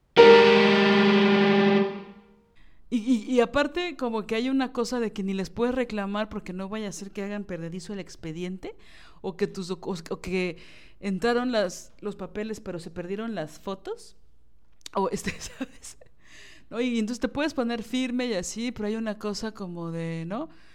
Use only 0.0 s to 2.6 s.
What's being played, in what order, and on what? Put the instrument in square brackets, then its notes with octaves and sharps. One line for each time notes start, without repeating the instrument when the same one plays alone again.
[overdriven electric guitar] G3 G#3 [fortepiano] A#4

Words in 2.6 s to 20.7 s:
y, y, aparte, como que hay una cosa de que ni les puedes reclamar porque no vaya a ser que hagan perdedizo el expediente o que tus o que entraron las, los papeles pero se perdieron las fotos o este, ¿sabes? ¿No? Y entonces te puedes poner firme y así, pero hay una cosa como de, ¿no?